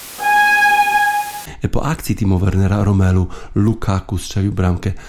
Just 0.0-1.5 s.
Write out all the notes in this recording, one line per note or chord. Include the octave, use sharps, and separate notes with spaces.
G#5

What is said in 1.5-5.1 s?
po akcji Timo Wernera Romelu Lukaku strzelił bramkę